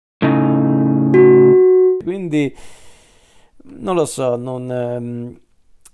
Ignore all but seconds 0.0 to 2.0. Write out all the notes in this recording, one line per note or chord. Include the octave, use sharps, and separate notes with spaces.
A2 C#3 D#4
F#4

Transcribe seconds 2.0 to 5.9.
Quindi non lo so, non, ehm,